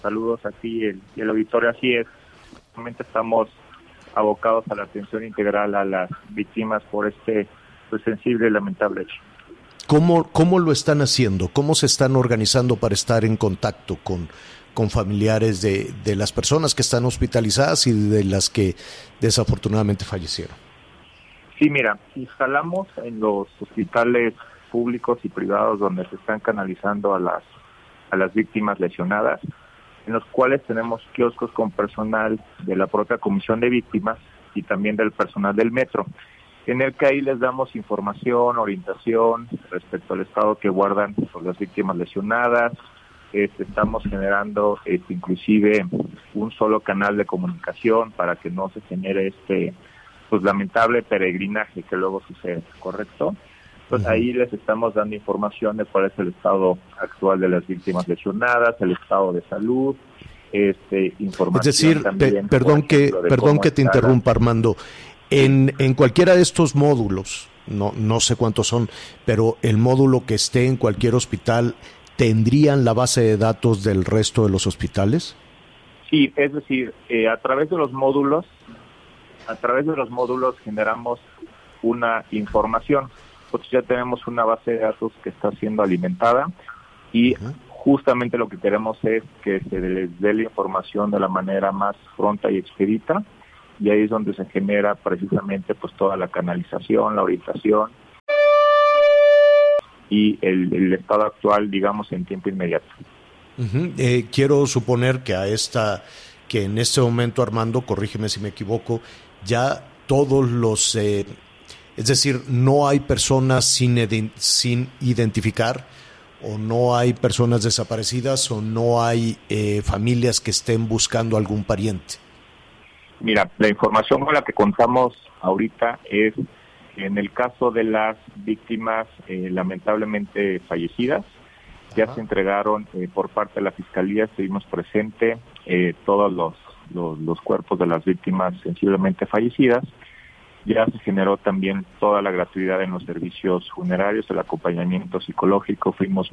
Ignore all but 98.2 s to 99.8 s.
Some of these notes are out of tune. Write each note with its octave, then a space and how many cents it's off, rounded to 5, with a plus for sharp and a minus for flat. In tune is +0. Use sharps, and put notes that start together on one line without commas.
D5 +0
D5 -10